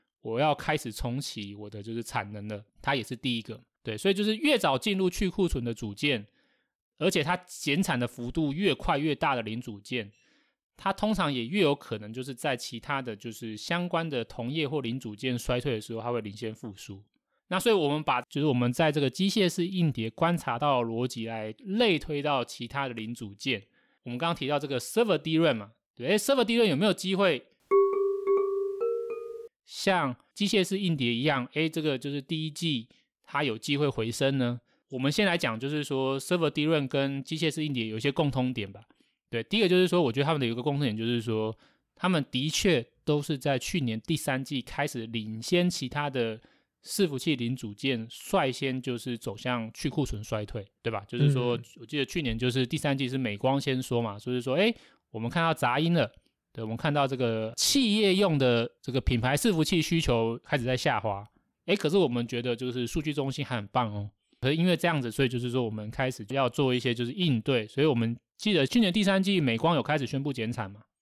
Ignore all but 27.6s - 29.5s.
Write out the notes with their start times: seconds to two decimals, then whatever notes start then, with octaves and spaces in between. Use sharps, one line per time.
27.71 G4
27.93 G#4
28.27 G4
28.37 G#4
28.81 A#4
29.10 A4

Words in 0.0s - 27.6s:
我要开始重启我的就是产能了，它也是第一个，对，所以就是越早进入去库存的组件，而且它减产的幅度越快越大的零组件，它通常也越有可能就是在其他的就是相关的同业或零组件衰退的时候，它会领先复苏。那所以，我们把就是我们在这个机械式硬碟观察到逻辑来类推到其他的零组件。我们刚刚提到这个 server DRAM 嘛，对，，server DRAM 有没有机会